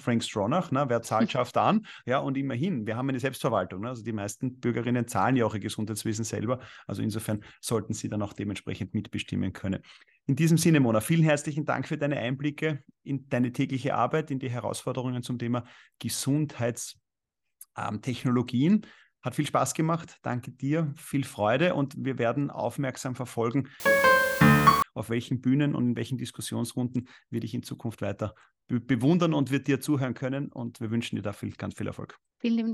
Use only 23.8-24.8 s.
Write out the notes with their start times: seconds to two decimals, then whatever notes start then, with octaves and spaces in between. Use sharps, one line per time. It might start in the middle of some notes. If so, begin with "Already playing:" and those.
23.85 C#5
24.04 C5
24.41 D2
24.67 C#6